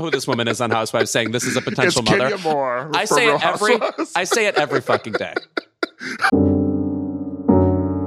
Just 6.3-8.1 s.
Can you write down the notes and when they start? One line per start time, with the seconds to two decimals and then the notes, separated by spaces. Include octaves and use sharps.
6.32 F#2 D3 G3 C4
7.48 F#2 D3 F#3 A3